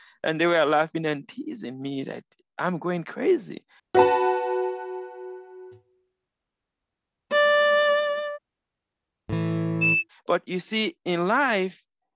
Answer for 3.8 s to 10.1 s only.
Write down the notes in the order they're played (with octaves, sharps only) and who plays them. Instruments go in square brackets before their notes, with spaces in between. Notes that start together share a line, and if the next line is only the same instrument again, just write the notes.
[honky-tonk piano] F#4 B4 A5
[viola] D5
[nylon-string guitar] A2 E3
[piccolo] E7